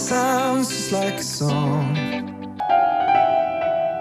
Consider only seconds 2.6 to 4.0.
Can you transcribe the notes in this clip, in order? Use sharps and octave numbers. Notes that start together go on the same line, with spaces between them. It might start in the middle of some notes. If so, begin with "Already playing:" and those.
Already playing: F#5 G#5
F5 G5
F#5
G5
E5 F#5
E5 F#5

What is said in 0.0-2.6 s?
sounds just like a song.